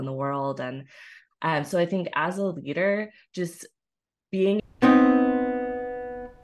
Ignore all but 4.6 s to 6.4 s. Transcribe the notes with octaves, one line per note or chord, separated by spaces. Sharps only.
B3 C4 D#4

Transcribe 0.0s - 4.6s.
in the world. And um, so I think as a leader, just being